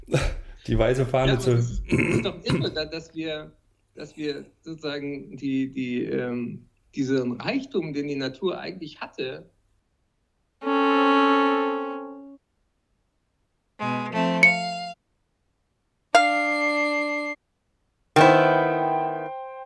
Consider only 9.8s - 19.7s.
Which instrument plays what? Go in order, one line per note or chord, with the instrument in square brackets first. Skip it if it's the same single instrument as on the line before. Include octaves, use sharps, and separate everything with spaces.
[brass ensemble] C4 A4 [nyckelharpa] C#4
[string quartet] B2 G#3
F3 A3 C4
[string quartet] F5 [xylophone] C#7
[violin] D4 C7 [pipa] F5
[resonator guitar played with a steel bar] D#3 B3 E4 [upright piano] C5 G5